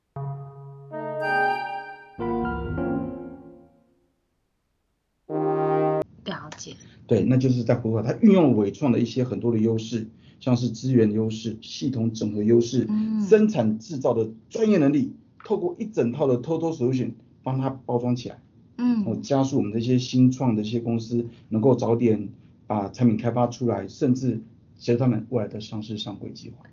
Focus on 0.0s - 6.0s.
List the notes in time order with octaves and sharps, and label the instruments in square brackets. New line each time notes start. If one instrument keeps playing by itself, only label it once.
[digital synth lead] C#3
[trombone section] A3 D#4
[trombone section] B2 D4 G#4 [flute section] G5 A#5 G6
[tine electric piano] G#1 A#3 F4 A#4 F#5 B5
C#2 E3 A#4 F6
G#1 E2
E3 A#3 C4 C#4 F4
[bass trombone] D#3 [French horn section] C#4 F4 G4